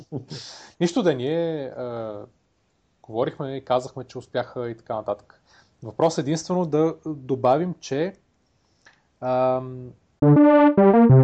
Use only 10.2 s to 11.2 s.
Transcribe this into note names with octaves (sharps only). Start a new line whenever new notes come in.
D3
D4
G3
A#3
C3